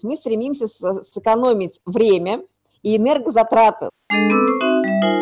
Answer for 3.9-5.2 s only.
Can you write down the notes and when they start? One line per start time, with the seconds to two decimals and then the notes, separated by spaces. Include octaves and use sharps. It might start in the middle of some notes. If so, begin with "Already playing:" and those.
4.10 G#3 D4 G#4 A4 D#5
4.30 B3 C4 A4 B4 D6 E6
4.48 C5 C#6
4.61 C4 D#4 F#4 E5
4.84 G3 E5
5.02 D#4 F4 A#4 C5 G#5